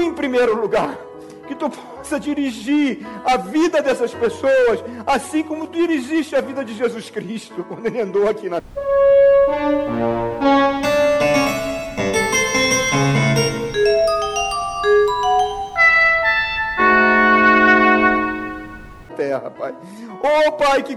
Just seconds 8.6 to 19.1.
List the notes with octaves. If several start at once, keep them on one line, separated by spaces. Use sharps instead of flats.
C#5
D4
A#2
C#4
D4
D3
C#4
E5
G2
A4
C5
C4
C5
C#3
A2
A#4
G#4
E5
D#6
G5
F5
D6
G#4
B5
F#5
G5
E5
A5
G#2 A3 D#4 F#4